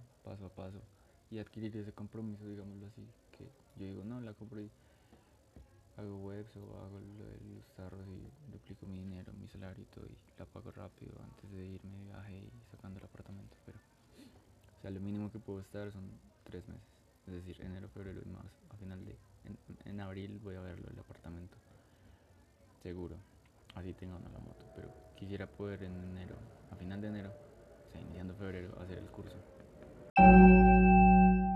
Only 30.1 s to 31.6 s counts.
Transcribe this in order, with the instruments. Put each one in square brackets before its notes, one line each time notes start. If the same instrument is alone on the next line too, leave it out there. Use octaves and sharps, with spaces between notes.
[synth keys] A1 F#3 G5 E7